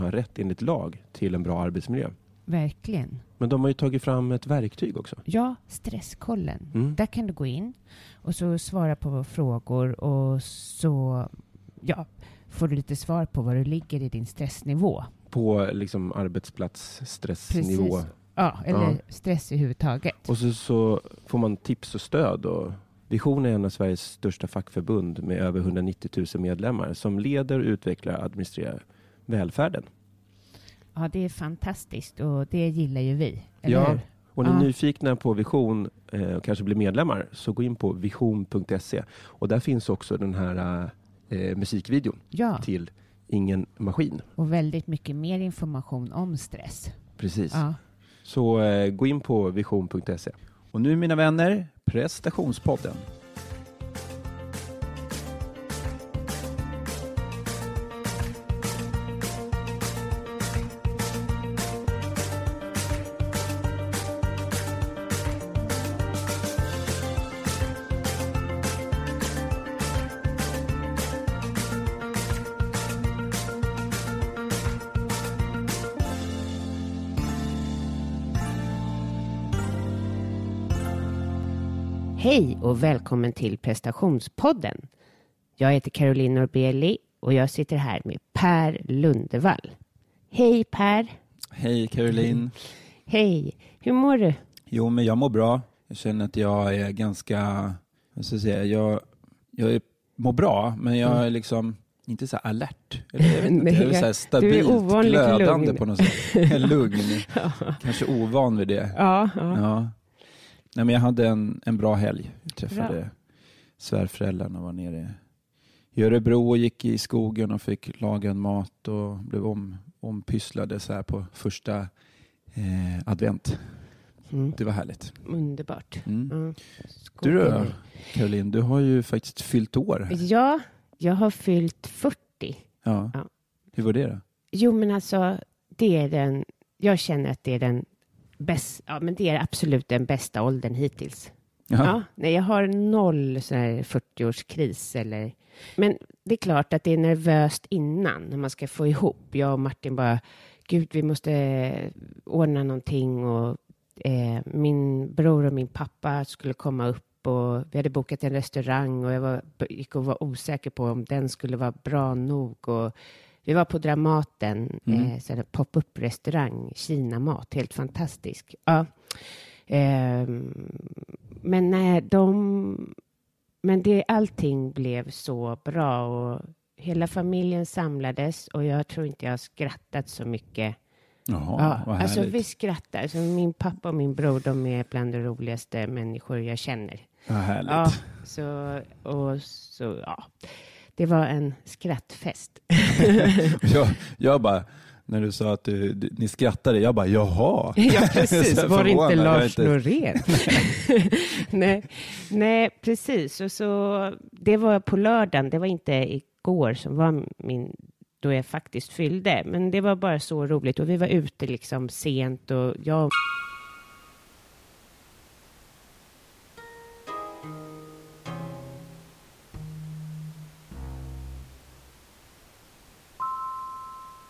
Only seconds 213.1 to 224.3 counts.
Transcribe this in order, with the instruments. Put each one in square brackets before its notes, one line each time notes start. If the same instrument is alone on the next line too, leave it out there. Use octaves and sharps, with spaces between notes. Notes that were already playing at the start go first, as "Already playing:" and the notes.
[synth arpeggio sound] C#6 D#6 F6
[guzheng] A#4
E4 G4 G#4 C5 D#5
D#3
E2 C3 C#4 G5
[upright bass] D#3
C2
[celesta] C6 E6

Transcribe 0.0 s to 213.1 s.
har rätt enligt lag till en bra arbetsmiljö. Verkligen. Men de har ju tagit fram ett verktyg också. Ja, stresskollen. Mm. Där kan du gå in och så svara på frågor och så ja, får du lite svar på var du ligger i din stressnivå. På liksom arbetsplatsstressnivå. Ja, eller Ja. stress i huvudtaget. Och så, så får man tips och stöd. Och Vision är en av Sveriges största fackförbund med över 190 000 medlemmar som leder, utvecklar och administrerar välfärden. Ja, det är fantastiskt och det gillar ju vi. Eller Ja, hur? och ni är Ja. nyfikna på Vision eh, och kanske blir medlemmar så gå in på vision.se och där finns också den här eh, musikvideon Ja, till Ingen maskin. och väldigt mycket mer information om stress. Precis. Ja. Så eh, gå in på vision.se. Och nu mina vänner, prestationspodden. Hej och välkommen till prestationspodden. Jag heter Caroline Norbeli och jag sitter här med Per Lundevall. Hej Per! Hej Caroline. Hej! Hur mår du? Jo, men jag mår bra. Jag känner att jag är ganska, vad ska jag säga, jag, jag är, mår bra, men jag är liksom inte så här alert. Eller jag vet inte, Nej, jag är så här du är stabilt glödande lugn. på något sätt. lugn. Kanske ovan vid det. Ja, ja. Ja. Nej, men jag hade en, en bra helg. Jag träffade Bra. svärföräldrarna och var nere i Örebro och gick i skogen och fick laga en mat och blev om, ompysslade så här på första eh, advent. Mm. Det var härligt. Underbart. Mm. Mm. Du då. Caroline, du har ju faktiskt fyllt år. Ja, jag har fyllt 40. Ja. Ja. Hur var det då? Jo, men alltså, det är den, jag känner att det är den bästa, ja men det är absolut den bästa åldern hittills. Jaha. Ja, nej, jag har noll sån här 40-årskris eller, men det är klart att det är nervöst innan när man ska få ihop. Jag och Martin bara, gud vi måste eh, ordna någonting och eh, min bror och min pappa skulle komma upp och vi hade bokat en restaurang och jag var, gick och var osäker på om den skulle vara bra nog och vi var på Dramaten, Mm. eh, här pop-up restaurang, Kina-mat, helt fantastisk. Ja. Ehm, men nej, de... Men det, allting blev så bra och hela familjen samlades och jag tror inte jag har skrattat så mycket. Jaha, ja, alltså vi skrattar. Alltså, min pappa och min bror, de är bland de roligaste människor jag känner. Vad härligt. Ja, så, och så, ja. Det var en skrattfest. jag, jag bara, när du sa att du, du, ni skrattade, jag bara jaha. Ja, precis. Var det inte Lars Norén? nej, nej, precis. Och så, det var på lördagen, det var inte igår som var min, då jag faktiskt fyllde. Men det var bara så roligt och vi var ute liksom sent och jag och